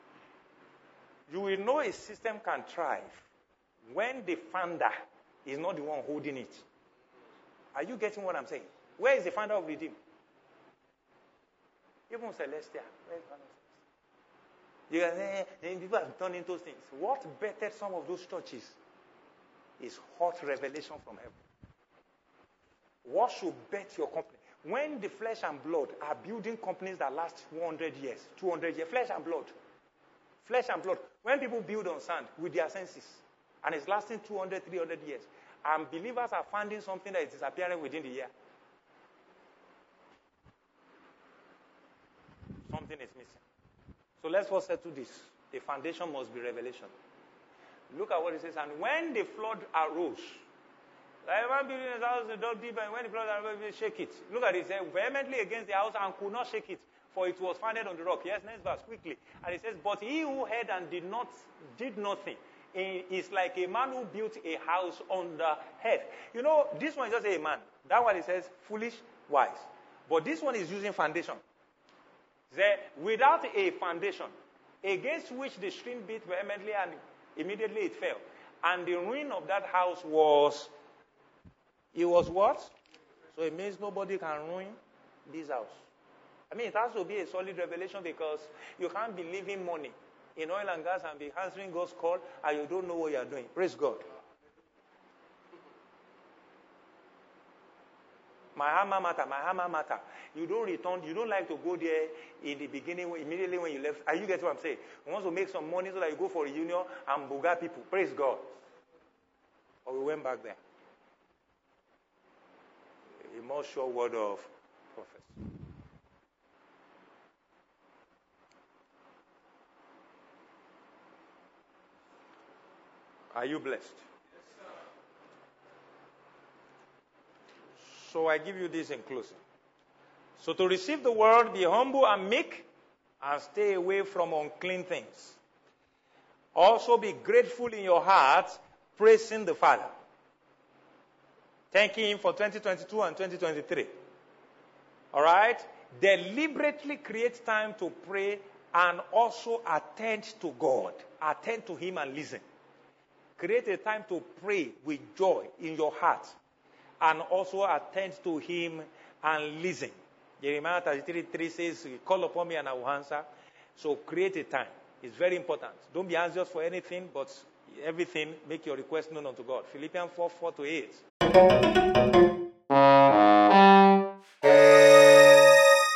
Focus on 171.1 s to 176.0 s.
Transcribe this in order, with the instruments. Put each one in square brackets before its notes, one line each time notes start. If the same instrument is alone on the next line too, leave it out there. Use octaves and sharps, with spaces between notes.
[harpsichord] E3
F#3
B2
E4
F#4
B2
F3
[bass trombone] C#3
G#2
G3
[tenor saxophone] D3 [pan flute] C#5 [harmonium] D#5 A5 A#5 [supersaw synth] D#6 A#6